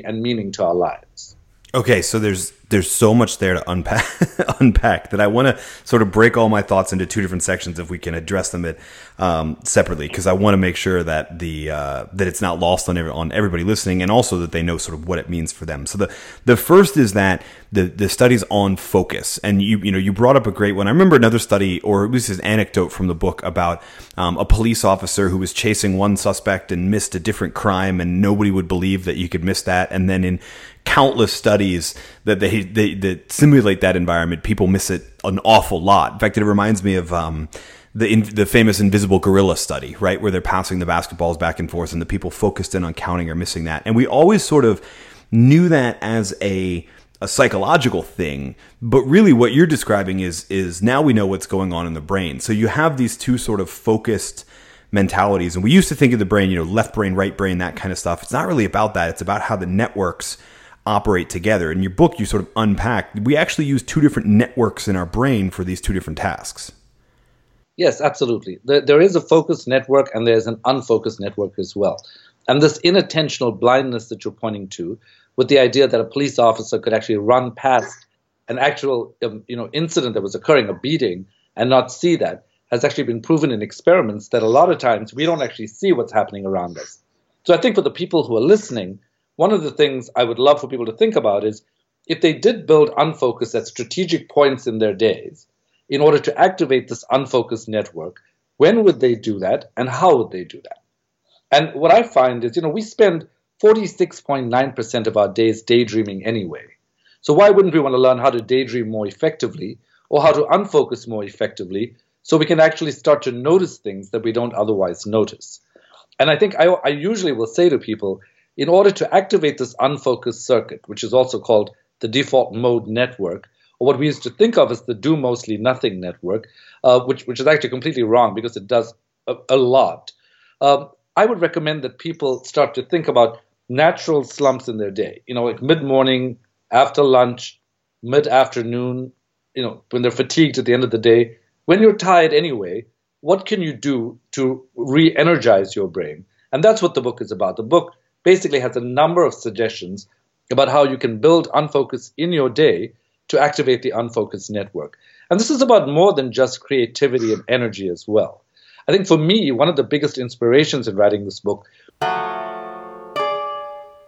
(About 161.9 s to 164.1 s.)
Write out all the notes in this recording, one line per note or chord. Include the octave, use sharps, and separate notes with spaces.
F3 F#3 A3 F#4
G#4 D5